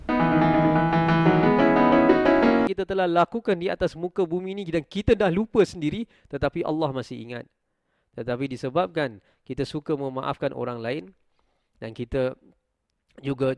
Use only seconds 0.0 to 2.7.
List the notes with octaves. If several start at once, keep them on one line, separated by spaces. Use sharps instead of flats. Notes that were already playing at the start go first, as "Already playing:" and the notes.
B3 D#4
E3
D#3
E3
D#3
D#3
E3
E3
E3
D#3 F#3
G#3 B3
C#4 E4
B3 D#4
C#4 E4
D#4 F#4
C#4 E4
A#3 C#4